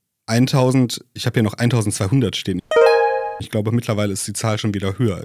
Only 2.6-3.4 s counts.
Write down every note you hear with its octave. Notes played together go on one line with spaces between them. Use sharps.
D#5
A#4
C5
G#5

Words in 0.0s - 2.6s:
1000, ich habe hier noch 1200 stehen.